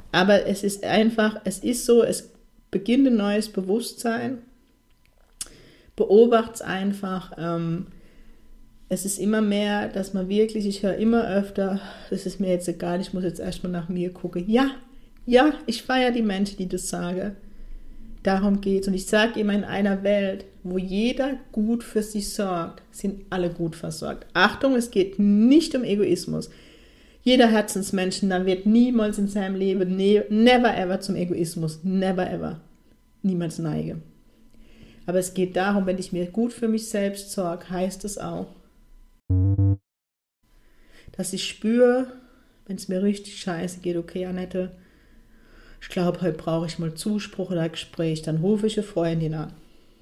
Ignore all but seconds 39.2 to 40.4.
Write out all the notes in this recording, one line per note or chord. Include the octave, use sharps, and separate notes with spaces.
F#2
G2
G2